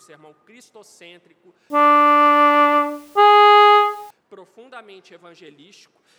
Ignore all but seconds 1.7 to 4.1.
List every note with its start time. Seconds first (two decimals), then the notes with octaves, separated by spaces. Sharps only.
1.72 D4
3.18 G#4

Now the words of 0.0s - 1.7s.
sermão cristocêntrico,